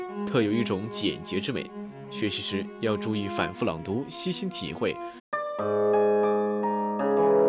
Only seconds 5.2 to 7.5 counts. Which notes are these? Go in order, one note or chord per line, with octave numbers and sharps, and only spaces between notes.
D5
G#2
G#5
D6
A#5
C#3
E3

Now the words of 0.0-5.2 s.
特有一种简洁之美。学习时要注意反复朗读、细心体会，